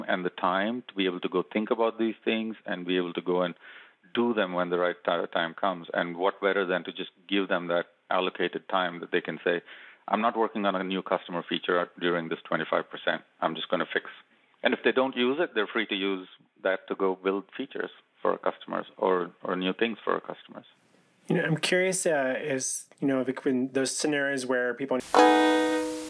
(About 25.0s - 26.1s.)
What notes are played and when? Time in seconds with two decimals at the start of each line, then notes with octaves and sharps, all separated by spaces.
25.14 A3 B3 D#4 G#4 B4